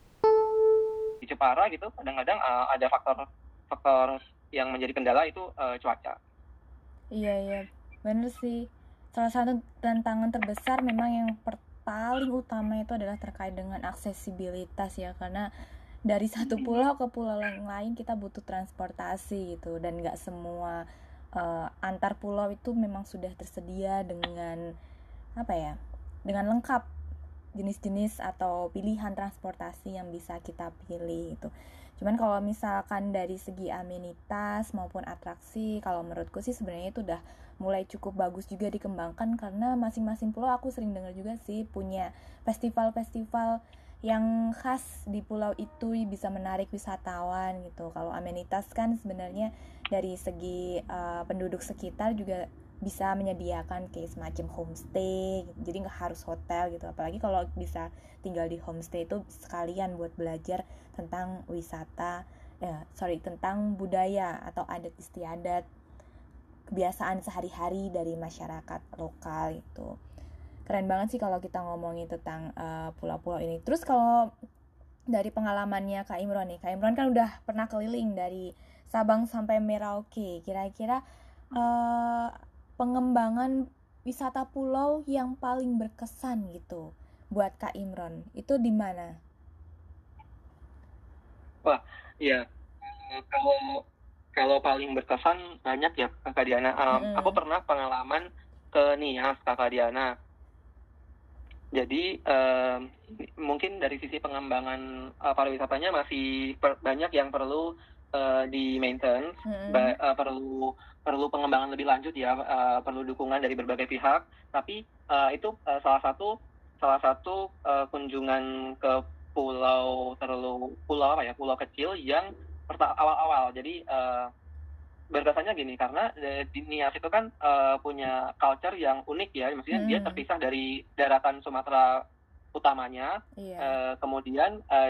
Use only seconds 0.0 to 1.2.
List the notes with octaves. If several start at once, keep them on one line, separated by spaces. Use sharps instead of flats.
A4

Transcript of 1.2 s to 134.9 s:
Jepara gitu kadang-kadang uh, ada faktor faktor yang menjadi kendala itu uh, cuaca. Iya iya. Benar sih salah satu tantangan terbesar memang yang paling utama itu adalah terkait dengan aksesibilitas ya karena dari satu pulau ke pulau yang lain kita butuh transportasi gitu dan nggak semua uh, antar pulau itu memang sudah tersedia dengan apa ya dengan lengkap jenis-jenis atau pilihan transportasi yang bisa kita pilih itu. Cuman kalau misalkan dari segi amenitas maupun atraksi, kalau menurutku sih sebenarnya itu udah mulai cukup bagus juga dikembangkan karena masing-masing pulau aku sering dengar juga sih punya festival-festival yang khas di pulau itu bisa menarik wisatawan gitu. Kalau amenitas kan sebenarnya dari segi uh, penduduk sekitar juga bisa menyediakan kayak semacam homestay jadi nggak harus hotel gitu. Apalagi kalau bisa tinggal di homestay itu sekalian buat belajar tentang wisata ya sorry tentang budaya atau adat istiadat kebiasaan sehari-hari dari masyarakat lokal itu. Keren banget sih kalau kita ngomongin tentang uh, pulau-pulau ini. Terus kalau dari pengalamannya Kak Imron nih Kak Imron kan udah pernah keliling dari Sabang sampai Merauke. Kira-kira uh, pengembangan wisata pulau yang paling berkesan gitu buat Kak Imron itu di mana? Wah, iya. Kalau kalau paling berkesan banyak ya Kak Diana. Um, mm. Aku pernah pengalaman ke Nias Kak Diana. Jadi um, mungkin dari sisi pengembangan uh, pariwisatanya masih per, banyak yang perlu uh, di maintenance, hmm. ba, uh, perlu perlu pengembangan lebih lanjut ya, uh, perlu dukungan dari berbagai pihak. Tapi uh, itu uh, salah satu salah satu uh, kunjungan ke pulau terlalu pulau apa ya, pulau kecil yang awal-awal. Jadi uh, berkesannya gini karena di Nias itu kan uh, punya culture yang unik ya, maksudnya hmm. dia terpisah dari daratan Sumatera utamanya. Iya. Uh, kemudian uh,